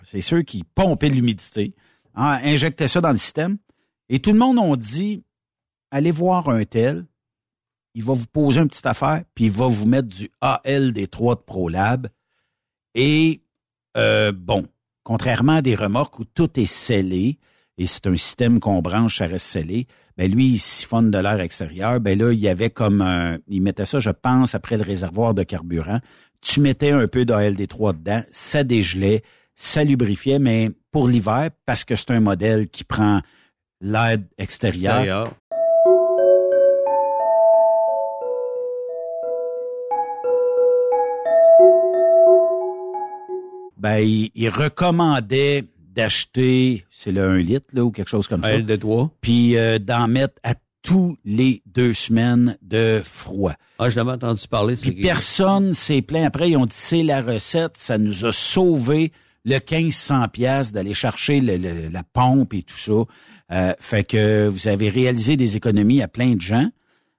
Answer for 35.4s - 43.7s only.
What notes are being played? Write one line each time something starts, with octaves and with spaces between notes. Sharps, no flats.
E5
F#4
C#5
C#5
A5
E5
A5
C#5
B4
B4
E5
B4
B4
G#5
B4
B4
G#5
E5
F#4
E5
F#4
G#5
G#5
F#4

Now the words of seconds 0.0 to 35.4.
C'est ceux qui pompaient l'humidité, hein, injectaient ça dans le système, et tout le monde ont dit, allez voir un tel, il va vous poser une petite affaire, puis il va vous mettre du AL des 3 de ProLab. Et euh, bon, contrairement à des remorques où tout est scellé, et c'est un système qu'on branche, ça reste scellé, ben lui, il siphonne de l'air extérieur. Ben là, il y avait comme un, il mettait ça, je pense, après le réservoir de carburant. Tu mettais un peu d'ALD3 dedans, ça dégelait, ça lubrifiait, mais pour l'hiver, parce que c'est un modèle qui prend l'air extérieur, Extérieur.